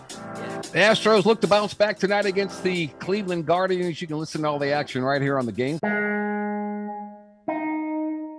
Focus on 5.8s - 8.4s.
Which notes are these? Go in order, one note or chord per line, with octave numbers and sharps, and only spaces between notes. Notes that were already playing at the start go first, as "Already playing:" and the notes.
G#3
D#4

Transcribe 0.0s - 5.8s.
Astros look to bounce back tonight against the Cleveland Guardians. You can listen to all the action right here on the game.